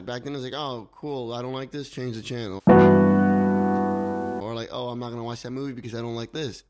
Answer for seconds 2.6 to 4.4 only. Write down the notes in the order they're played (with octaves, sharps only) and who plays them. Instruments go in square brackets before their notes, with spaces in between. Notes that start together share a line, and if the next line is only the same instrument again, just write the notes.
[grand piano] G2 E3 B3 F#4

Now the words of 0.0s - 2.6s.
Back then it was like oh cool I don't like this change the channel.